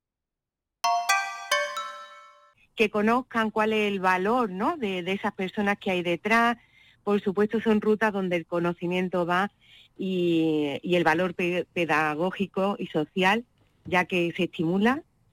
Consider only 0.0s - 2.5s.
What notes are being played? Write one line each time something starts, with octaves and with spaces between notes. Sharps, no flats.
F5 A#5 C#6
G5 D6 G6 B6 D7 D#7
D5 C6 C#6 G6 A6 C#7
E6